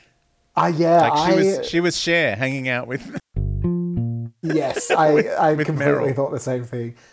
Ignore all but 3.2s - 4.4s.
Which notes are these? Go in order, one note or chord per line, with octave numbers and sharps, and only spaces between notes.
G1
F3
A#2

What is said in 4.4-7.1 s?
yes, I I with completely Meryl. thought the same thing.